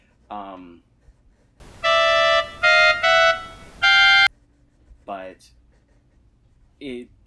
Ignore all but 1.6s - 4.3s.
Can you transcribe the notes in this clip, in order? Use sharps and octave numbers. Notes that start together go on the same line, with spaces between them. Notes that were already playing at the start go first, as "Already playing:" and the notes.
D5 E5
D#5 F5
E5 F#5
F5 G5